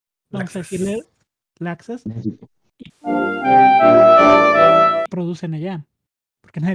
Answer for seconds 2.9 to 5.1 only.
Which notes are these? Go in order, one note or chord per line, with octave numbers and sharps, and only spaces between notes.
G2 F3 A#3 D4 F5
D2 C3 G3 C4 G5
A#2 G3 D4 F4 E5
A#1 A2 G3 D4 D5
A1 G2 E3 E5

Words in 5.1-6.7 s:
producen allá. Porque nadie